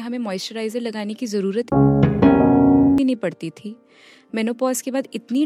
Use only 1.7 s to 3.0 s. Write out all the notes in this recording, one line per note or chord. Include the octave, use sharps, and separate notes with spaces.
C#2 C#3 G#3 C#4
D#2 C3 G#3
C2 F2 C3 B3 C#4 A#4
D2 B2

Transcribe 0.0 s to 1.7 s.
हैं, हमें मॉइस्चराइज़र लगाने की ज़रूरत